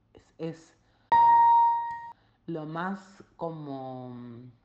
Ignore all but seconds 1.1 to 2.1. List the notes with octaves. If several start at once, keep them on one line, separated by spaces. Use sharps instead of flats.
A#5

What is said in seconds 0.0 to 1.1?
Es,